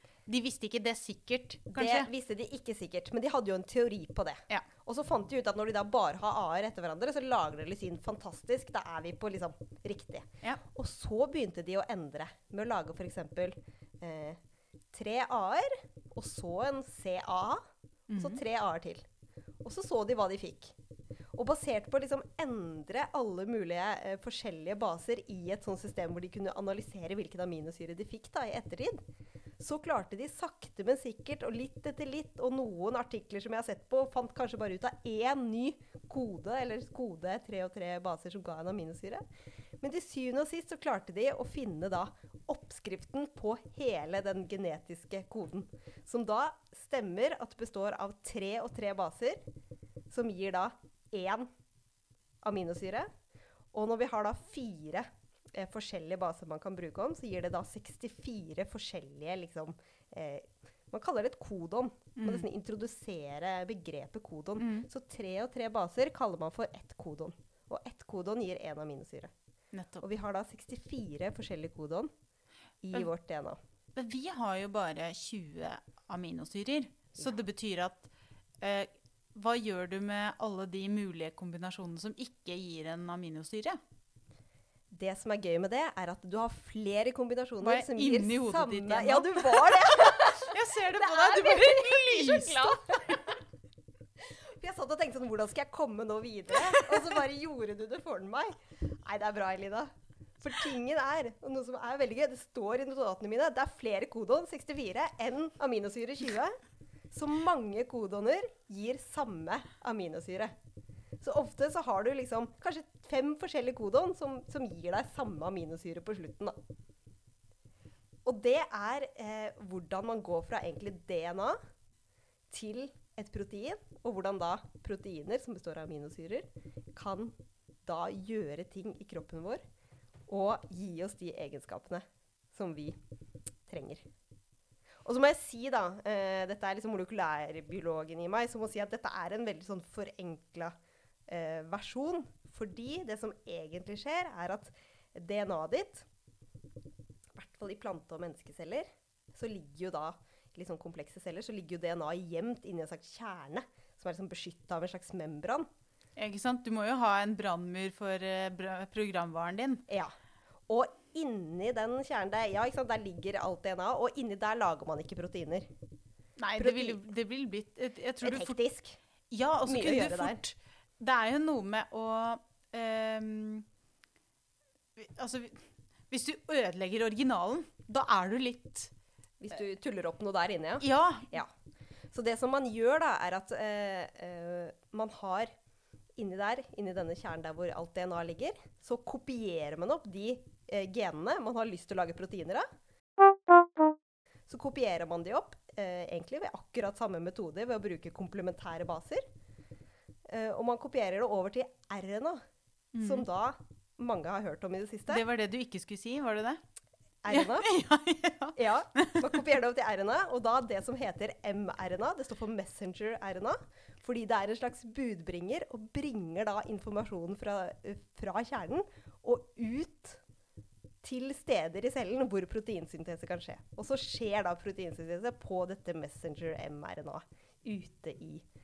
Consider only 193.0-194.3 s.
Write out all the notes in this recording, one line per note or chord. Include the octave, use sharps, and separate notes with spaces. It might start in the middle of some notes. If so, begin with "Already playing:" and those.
G4
F4
D#4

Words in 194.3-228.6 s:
Så kopierer man de opp, eh, egentlig ved akkurat samme metode, ved å bruke komplementære baser. Eh, og man kopierer det over til RNA, som da mange har hørt om i det siste. Det var det du ikke skulle si, var det det? RNA. ja, ja. Ja, man kopierer det opp til RNA, og da det som heter mRNA, det står for messenger RNA, fordi det er en slags budbringer, og bringer da informasjonen fra, fra kjernen og ut til steder i cellen hvor proteinsyntese kan skje. Og så skjer da proteinsyntese på dette messenger mRNA ute i